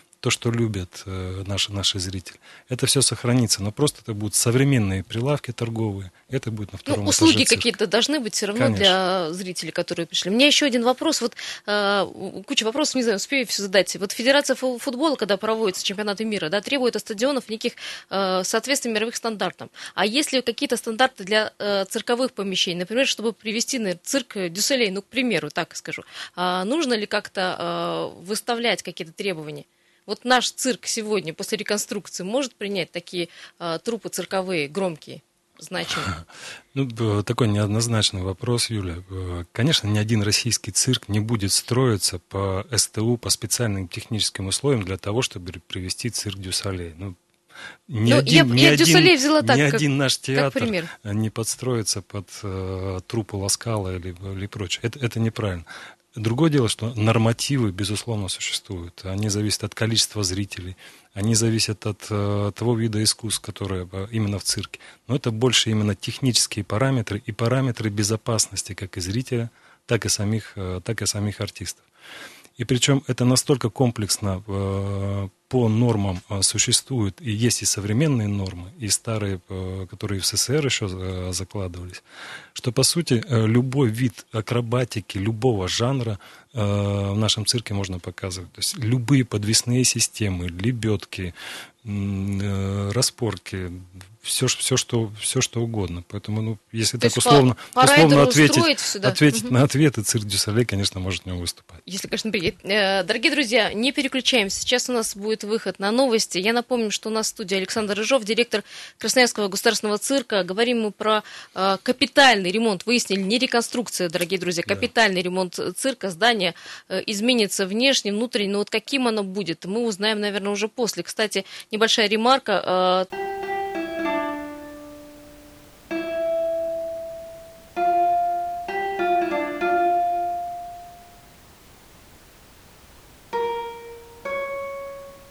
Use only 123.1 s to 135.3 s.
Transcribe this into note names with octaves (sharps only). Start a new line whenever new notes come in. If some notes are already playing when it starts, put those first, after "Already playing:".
G4
G4
E4
E4
D4
E4
F4
G4
F4
E4
D4
F4
A#4
C#5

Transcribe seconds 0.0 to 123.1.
то, что любят э, наши, наши зрители. Это все сохранится, но просто это будут современные прилавки торговые. Это будет на втором Ну, услуги какие-то должны быть все равно Конечно. для зрителей, которые пришли. У меня еще один вопрос. Вот э, куча вопросов, не знаю, успею все задать. Вот Федерация фу- футбола, когда проводится чемпионаты мира, да, требует от стадионов неких э, соответствий мировых стандартам. А есть ли какие-то стандарты для э, цирковых помещений? Например, чтобы привести на цирк Дюсселей, ну, к примеру, так скажу. А нужно ли как-то э, выставлять какие-то требования? Вот наш цирк сегодня после реконструкции может принять такие э, труппы цирковые, громкие, значимые? Ну, такой неоднозначный вопрос, Юля. Э, Конечно, ни один российский цирк не будет строиться по СТУ, по специальным техническим условиям для того, чтобы привести цирк дю Солей. Ну, ни Ну, я- ни я дю Солей взяла так, ни как- один наш театр не подстроится под э, труппы Ла Скала или, или прочее. Это, это неправильно. Другое дело, что нормативы, безусловно, существуют. Они зависят от количества зрителей, они зависят от э, того вида искусств, которые э, именно в цирке. Но это больше именно технические параметры и параметры безопасности как и зрителя, так и самих, э, так и самих артистов. И причем это настолько комплексно э, по нормам э, существует, и есть и современные нормы, и старые, э, которые в СССР еще закладывались, что, по сути, любой вид акробатики, любого жанра в нашем цирке можно показывать. То есть любые подвесные системы, лебедки, распорки, все, все, что, все что угодно. Поэтому, ну, если То так условно, условно ответить, ответить угу. на ответы, цирк Дюсалей, конечно, может в нем выступать. Если, конечно, приедет. Э, дорогие друзья, не переключаемся. Сейчас у нас будет выход на новости. Я напомню, что у нас в студии Александр Рыжов, директор Красноярского государственного цирка. Говорим мы про э, капитальный ремонт. Выяснили, не реконструкция, дорогие друзья, капитальный да. ремонт цирка. Здание э, изменится внешне, внутренне. Но вот каким оно будет, мы узнаем, наверное, уже после. Кстати, небольшая ремарка.